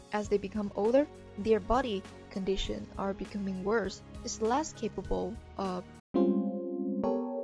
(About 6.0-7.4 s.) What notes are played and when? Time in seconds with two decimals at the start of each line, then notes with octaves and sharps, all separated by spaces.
6.14 G3 G#3 C4 C#4 F4 C5
7.04 B3 G4 A4 A#4 C#5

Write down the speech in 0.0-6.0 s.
As they become older, their body condition are becoming worse. It's less capable uh,